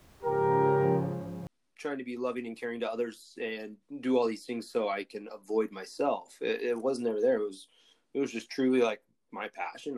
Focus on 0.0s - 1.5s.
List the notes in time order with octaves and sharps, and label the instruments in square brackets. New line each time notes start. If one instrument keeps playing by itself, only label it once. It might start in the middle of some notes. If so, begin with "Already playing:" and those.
[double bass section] G#2 C#3 F3 [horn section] G4 A#4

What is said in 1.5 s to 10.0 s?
trying to be loving and caring to others and do all these things so I can avoid myself. It, it wasn't ever there. It was it was just truly like my passion.